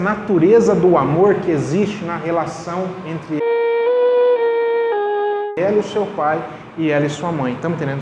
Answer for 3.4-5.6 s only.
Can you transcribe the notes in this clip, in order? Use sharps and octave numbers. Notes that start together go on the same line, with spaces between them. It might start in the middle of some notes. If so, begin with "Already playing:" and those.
Already playing: A#4
B4
A#4
G#4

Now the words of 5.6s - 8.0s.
ela e o seu pai e ela e sua mãe. Estamos entendendo